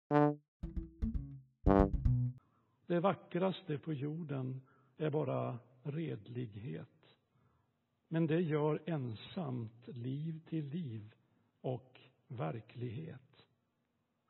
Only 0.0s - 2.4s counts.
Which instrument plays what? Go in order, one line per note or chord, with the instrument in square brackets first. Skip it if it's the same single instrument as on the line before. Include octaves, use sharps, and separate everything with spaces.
[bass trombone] D3
[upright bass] E3
E3
A3
C#3
[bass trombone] G2 [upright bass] D3
[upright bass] D3
C#3
B2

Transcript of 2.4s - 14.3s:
Det vackraste på jorden är bara redlighet. Men det gör ensamt liv till liv och verklighet.